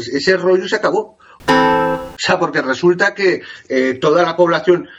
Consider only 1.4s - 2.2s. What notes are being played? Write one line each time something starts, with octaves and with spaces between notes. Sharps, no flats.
E3 C4 A4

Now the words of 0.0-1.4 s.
Ese rollo se acabó. O